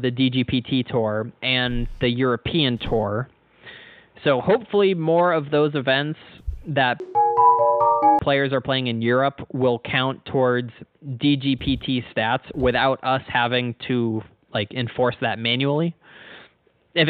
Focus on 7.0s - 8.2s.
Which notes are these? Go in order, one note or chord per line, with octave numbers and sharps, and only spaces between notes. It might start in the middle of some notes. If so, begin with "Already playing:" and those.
Already playing: F#4
A#4 G#5
G#5 B5
D5 G#5 B5
A#5 D6
D#4 G#5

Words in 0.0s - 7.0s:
the DGPT tour, and the European tour. So hopefully more of those events that